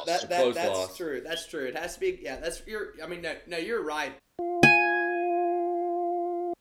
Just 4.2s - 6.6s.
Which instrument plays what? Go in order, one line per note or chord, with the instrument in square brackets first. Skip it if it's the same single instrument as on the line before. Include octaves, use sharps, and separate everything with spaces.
[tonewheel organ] F4
[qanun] G#5